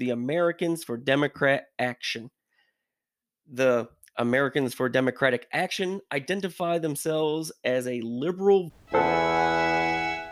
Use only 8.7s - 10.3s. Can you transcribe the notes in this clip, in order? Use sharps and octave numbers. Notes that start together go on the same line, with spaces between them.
E2 A4 C5 E5 F#5 G#5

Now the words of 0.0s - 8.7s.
the Americans for Democrat Action. The Americans for Democratic Action identify themselves as a liberal